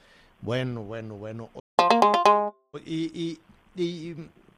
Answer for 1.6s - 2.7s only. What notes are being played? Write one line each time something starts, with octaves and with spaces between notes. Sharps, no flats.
F3
A#3
G#3
F4
G#3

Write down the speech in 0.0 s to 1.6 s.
bueno, bueno, bueno.